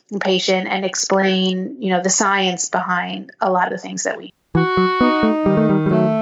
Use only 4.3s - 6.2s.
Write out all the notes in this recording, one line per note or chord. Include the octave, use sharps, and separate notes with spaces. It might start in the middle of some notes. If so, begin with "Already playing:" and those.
E3 F#4
F#3
B3 D#4
A3
D#3 G3
A3
G3
G3
F#3 A3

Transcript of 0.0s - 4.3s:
patient and explain you know the science behind a lot of the things that we